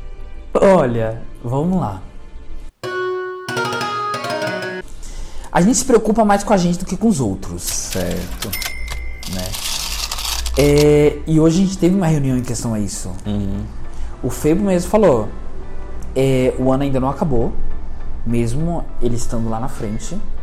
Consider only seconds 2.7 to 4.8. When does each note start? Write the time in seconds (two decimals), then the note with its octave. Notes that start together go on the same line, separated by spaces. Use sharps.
2.84 F#4
3.48 F#4
3.57 A#4
3.65 G#4
3.73 A#4
3.81 G#4
4.14 C#4
4.24 F4
4.30 D#4
4.42 G#3
4.47 F#3
4.62 F#3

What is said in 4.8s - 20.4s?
A gente se preocupa mais com a gente do que com os outros. Certo. né? É, e hoje a gente teve uma reunião em questão a isso. O Febo mesmo falou: é, o ano ainda não acabou, mesmo ele estando lá na frente,